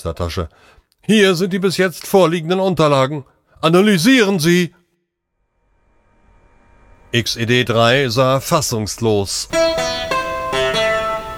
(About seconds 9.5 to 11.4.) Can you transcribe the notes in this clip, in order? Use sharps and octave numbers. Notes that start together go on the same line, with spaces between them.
E4
B3
C5
C3
A3